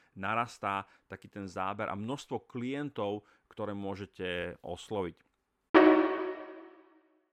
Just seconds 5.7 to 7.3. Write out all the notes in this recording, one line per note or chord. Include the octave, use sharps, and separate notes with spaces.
D#4 E4 F#4 C#5 D#5